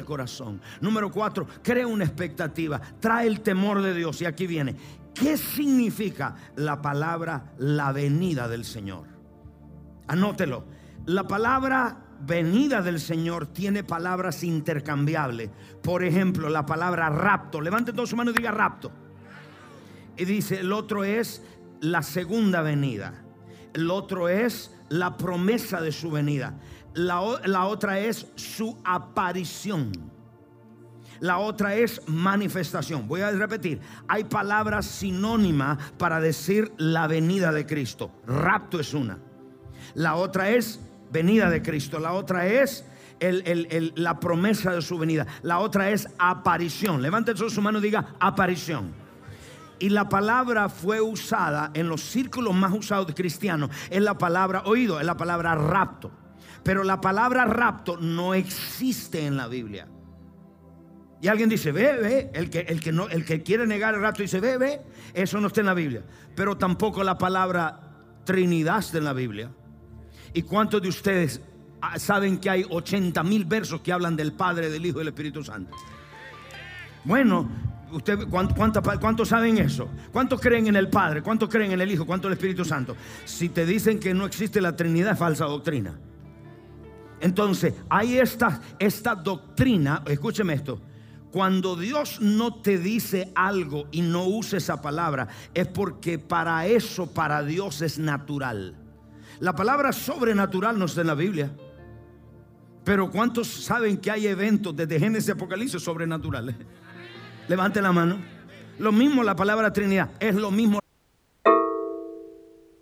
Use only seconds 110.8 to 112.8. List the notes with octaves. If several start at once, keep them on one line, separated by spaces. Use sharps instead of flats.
E4 G4 A4 A#4 E5